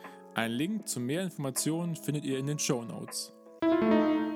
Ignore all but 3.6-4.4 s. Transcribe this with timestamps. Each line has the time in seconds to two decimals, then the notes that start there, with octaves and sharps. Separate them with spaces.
3.62 E4
3.72 F4
3.82 A3
3.91 D#4